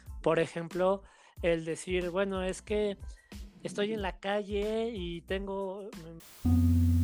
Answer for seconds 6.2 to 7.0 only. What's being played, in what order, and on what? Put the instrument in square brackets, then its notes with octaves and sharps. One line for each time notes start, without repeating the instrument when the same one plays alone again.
[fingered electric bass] F2 B3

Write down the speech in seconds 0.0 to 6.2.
por ejemplo, el decir, bueno, es que estoy en la calle y tengo,